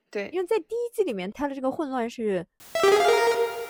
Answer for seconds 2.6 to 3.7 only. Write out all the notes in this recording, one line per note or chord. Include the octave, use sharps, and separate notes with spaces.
E5
G4
G#4
F5
A#4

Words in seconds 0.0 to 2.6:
对，因为在第一季里面他的这个混乱是。